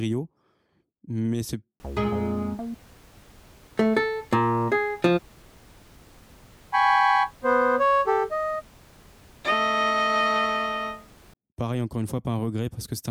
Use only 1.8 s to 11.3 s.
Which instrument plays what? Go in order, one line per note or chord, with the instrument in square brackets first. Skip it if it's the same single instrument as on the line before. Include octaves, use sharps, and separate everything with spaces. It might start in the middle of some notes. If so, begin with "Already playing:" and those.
[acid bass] C#2
[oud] A#2 G#3 G#4
[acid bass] F2
A#3
[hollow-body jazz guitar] A3
A4
A#2
G#4
F3
[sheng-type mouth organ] G5 G#5 B5 C#6
B3 C5
C#5
G4 A4
D#5
[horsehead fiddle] A3 D#5